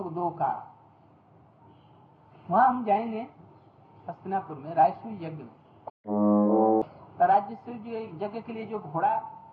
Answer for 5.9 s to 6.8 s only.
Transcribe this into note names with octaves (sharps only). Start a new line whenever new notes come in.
G#2
A2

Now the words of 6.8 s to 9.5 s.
तो राज्य से यज्ञ के लिए जो घोड़ा